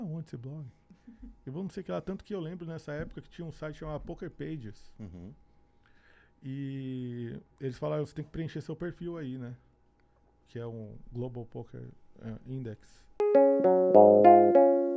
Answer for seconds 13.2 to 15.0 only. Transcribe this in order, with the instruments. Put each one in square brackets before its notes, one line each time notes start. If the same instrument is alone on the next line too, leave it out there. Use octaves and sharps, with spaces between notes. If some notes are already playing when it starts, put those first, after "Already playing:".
Already playing: [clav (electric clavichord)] G#4
C#4
F#3
G#2
F4
C#4